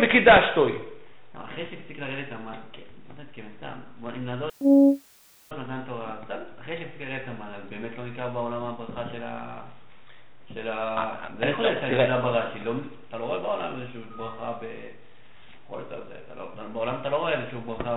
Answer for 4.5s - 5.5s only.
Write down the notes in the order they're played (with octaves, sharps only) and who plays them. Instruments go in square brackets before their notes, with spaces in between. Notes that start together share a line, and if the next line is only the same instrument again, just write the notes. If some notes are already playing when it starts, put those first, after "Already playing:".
[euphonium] C#4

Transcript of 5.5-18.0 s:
את מתן תורה, אחרי שהפסיק לרדת המן, אז באמת לא נקרא בעולם הברכה של ה... של ה... זה יכול להיות שאני יודע ברש"י, אתה לא רואה בעולם איזושהי ברכה ב... לא- בעולם אתה לא רואה איזושהי ברכה